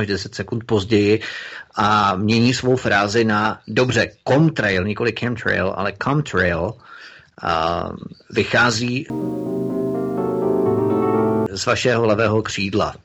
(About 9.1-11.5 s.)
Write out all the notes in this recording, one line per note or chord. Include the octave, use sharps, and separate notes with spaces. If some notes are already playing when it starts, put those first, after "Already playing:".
Already playing: C3 A#3 D#4
F#3
C3
C3
A#3
F#3 F#4 A4
C3 D#4 G4
A2 F#4 A4
D#4 G4
A2 F#4 A4
F#4 A4
A3 G4 A#4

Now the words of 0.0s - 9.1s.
až 10 sekund později a mění svou frázi na dobře, comtrail, nikoli chemtrail, ale comtrail, a vychází